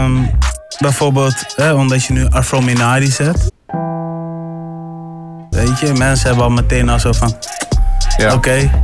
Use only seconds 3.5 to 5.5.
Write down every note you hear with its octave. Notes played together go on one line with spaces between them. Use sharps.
E3 G5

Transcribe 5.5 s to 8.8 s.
weet je, mensen hebben al meteen al zo van, Ja. oké,